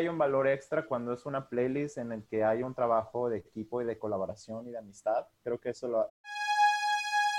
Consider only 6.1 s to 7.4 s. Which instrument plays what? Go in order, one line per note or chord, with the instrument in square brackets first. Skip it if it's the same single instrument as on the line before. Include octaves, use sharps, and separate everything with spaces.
[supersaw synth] G#5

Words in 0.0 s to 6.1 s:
hay un valor extra cuando es una playlist en el que hay un trabajo de equipo y de colaboración y de amistad. Creo que eso